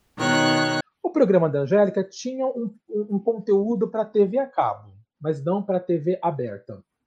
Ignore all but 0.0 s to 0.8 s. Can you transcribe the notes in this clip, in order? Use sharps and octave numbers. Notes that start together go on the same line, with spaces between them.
B2 D#3 C#5 F#6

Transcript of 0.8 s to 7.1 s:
O programa da Angélica tinha um, um, um conteúdo para TV a cabo, mas não para TV aberta.